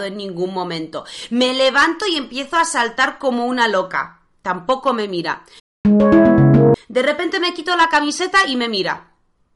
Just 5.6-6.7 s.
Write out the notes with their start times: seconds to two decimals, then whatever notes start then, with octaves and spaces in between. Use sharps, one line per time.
5.85 G#3
6.00 C#5
6.12 E4
6.25 B3
6.38 C#3
6.54 A#3